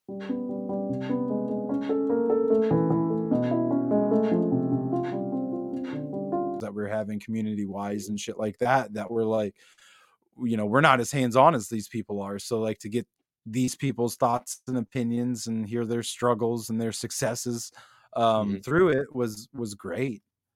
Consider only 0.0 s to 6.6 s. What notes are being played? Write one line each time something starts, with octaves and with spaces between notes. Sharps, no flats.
G3
B3
G3
G3
C3
B3
G#3
G#3
C#4
A4
A#3
A4
A3
E3
E3
A3
B2
E4
C#4
G#3
A3
F3
C3
C3
F4
G3
C4
F4
C4
D3
G3
F4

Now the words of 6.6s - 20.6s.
that we're having community wise and shit like that. That were like, you know, we're not as hands on as these people are. So like to get these people's thoughts and opinions and hear their struggles and their successes um Mhm. through it was was great.